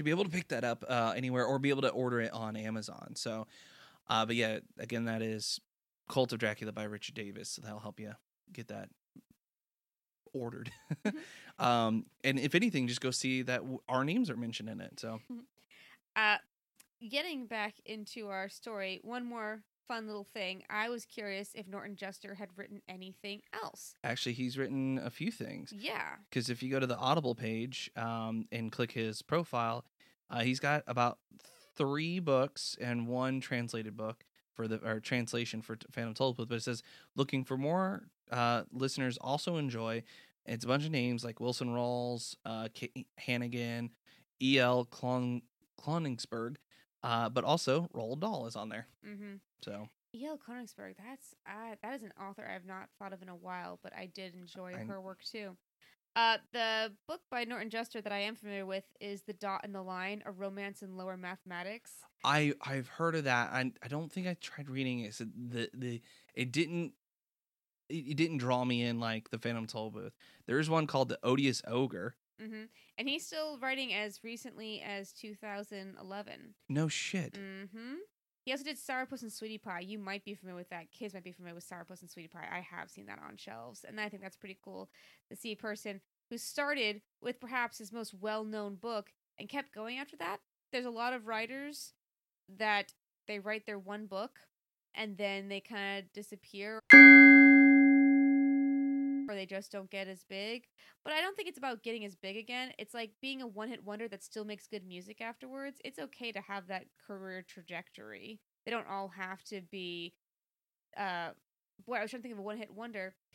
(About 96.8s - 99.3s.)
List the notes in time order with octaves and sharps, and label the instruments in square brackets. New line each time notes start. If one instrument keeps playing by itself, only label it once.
[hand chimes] C#4 G#6 C7